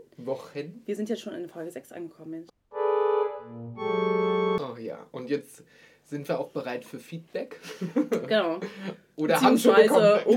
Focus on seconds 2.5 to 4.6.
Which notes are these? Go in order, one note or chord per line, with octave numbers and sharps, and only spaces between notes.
G#4 A4 B4 D5
A#2
F#3 G#3 G4 A4 C#6